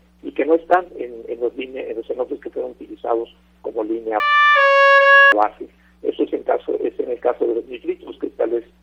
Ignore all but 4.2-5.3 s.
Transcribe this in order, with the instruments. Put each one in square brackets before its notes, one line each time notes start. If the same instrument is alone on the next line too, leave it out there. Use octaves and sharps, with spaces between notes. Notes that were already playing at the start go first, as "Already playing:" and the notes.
Already playing: [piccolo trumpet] D5
C#5
C#5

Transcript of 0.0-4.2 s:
y que no están en, en los en los cenotes que fueron utilizados como línea